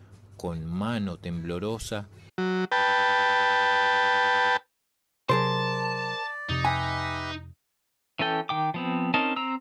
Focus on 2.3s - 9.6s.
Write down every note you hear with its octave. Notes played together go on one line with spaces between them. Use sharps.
F#3
B4 G5 A5
C3 F#3 G#4 A#4 C5 D5 A5
F2 C3 D#4
G4 B4 E5 G#5
E3 C#4 A4 G5
D#3 G5 D6
F3 B3 C4
C4 C#4 D#4 A#4 A5
C4 A#5 E6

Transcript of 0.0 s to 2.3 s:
Con mano temblorosa